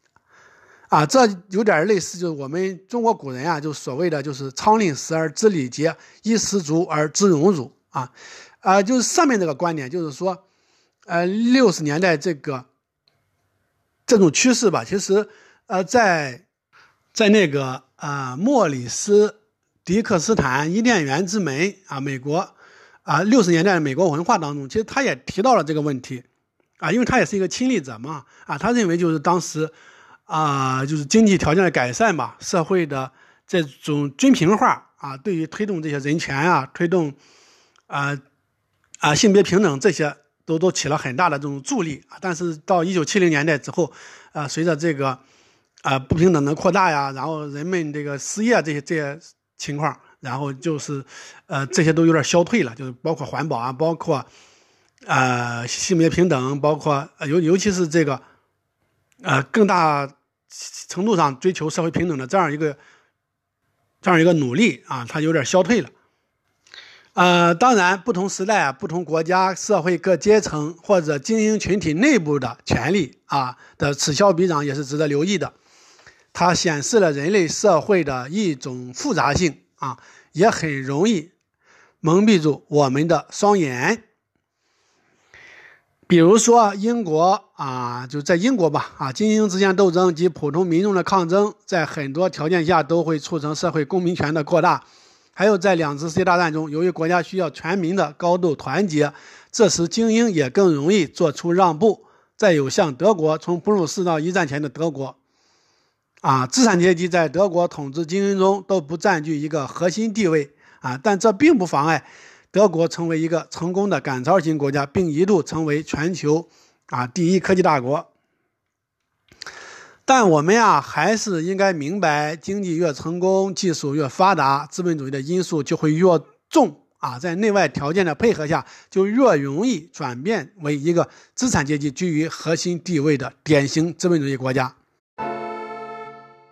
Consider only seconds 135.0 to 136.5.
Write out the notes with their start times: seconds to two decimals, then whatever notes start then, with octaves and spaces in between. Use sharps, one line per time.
135.18 C#3 A3 F4 A4 B4 A5